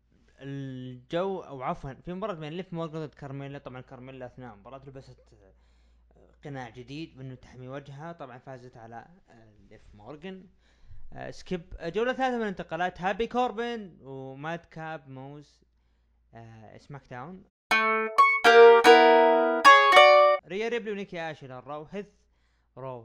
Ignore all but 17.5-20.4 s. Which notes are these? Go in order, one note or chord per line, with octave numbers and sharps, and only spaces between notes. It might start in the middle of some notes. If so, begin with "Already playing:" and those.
A3
C#6
A#3 G4 A#4
B3 E4 A#4
G#4 C#5
F#4 D5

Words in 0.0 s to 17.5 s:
الجو أو عفوا في مباراة بين ليف مورجان ضد كارميلا. طبعا كارميلا أثناء المباراة لبست قناع جديد بأنه تحمي وجهها. طبعا فازت على ليف مورجان skip آه، جولة ثالثة من الانتقالات هابي كوربن ومادكاب موس آه، سماك داون